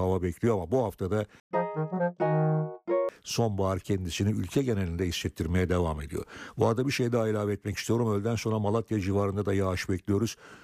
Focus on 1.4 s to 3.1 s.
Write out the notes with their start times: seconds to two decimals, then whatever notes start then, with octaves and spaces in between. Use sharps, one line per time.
1.53 F3 G#4 D#5 A#5
1.76 D#3
1.92 F#3
1.98 F3
2.20 D#3 F#4 A#4 D#5 G#5
2.87 F4 A#4 C#5